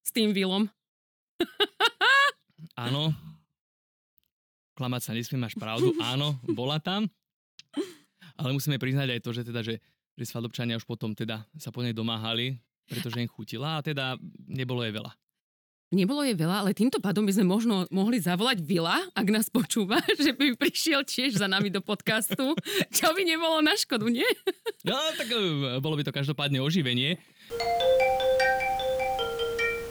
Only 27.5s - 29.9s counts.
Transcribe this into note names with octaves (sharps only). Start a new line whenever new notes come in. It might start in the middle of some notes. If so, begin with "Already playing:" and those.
Already playing: A#4
F5
C5
G5
C5
G5 G6 A#6
G5
C5
G5
A#4
A#4
A#4 A#6 D7